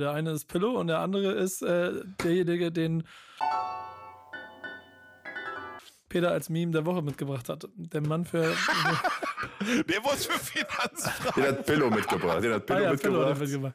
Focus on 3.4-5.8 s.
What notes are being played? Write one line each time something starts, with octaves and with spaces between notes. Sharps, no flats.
F#5 A5
C#6 E6
F#6 A6
F#6 A6
G#6 B6
F#6 A6
E6 G#6
D6 F#6